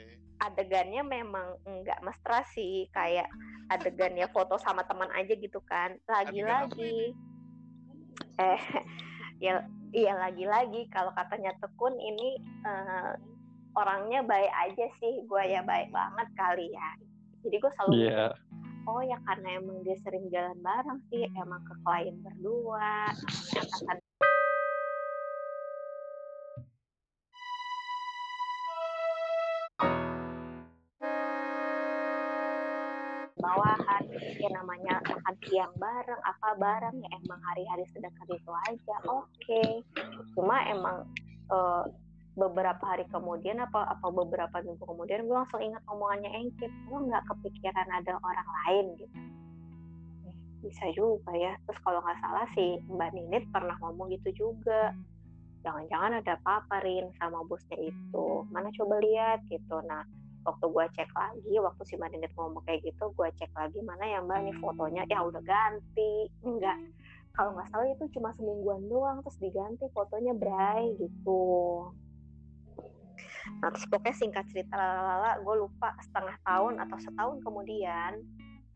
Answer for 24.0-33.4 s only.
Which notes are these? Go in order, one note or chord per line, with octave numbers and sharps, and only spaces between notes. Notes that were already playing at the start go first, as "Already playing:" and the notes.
C#5 D5 D#6 G6 B6
B5
E5
E2 B2 C#5 A#5 C#6 D#6
C#4 D#4 C5 D#5 G#5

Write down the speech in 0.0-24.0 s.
adegannya memang enggak mesra sih kayak adegannya foto sama teman aja gitu kan lagi-lagi eh ya iya lagi-lagi kalau katanya Tekun ini eh, orangnya baik aja sih gue ya baik banget kali ya jadi gue selalu Iya. Oh ya karena emang dia sering jalan bareng sih emang ke klien berdua namanya atasan